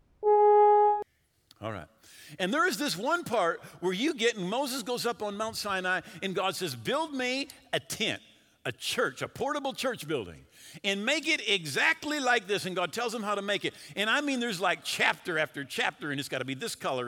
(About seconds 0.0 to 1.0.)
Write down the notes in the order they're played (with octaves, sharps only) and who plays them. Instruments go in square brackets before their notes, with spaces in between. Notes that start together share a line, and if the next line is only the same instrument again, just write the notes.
[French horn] G#4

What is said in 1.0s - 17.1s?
All right. And there is this one part where you get, and Moses goes up on Mount Sinai, and God says, Build me a tent, a church, a portable church building, and make it exactly like this. And God tells him how to make it. And I mean, there's like chapter after chapter, and it's got to be this color,